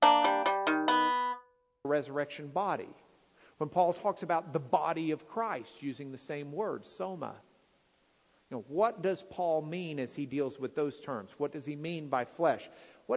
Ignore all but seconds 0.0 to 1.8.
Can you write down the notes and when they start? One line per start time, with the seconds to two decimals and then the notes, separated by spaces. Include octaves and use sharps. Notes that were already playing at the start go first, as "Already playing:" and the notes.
0.02 A#3 D4
0.24 G3
0.46 G3
0.67 D#3
0.88 B3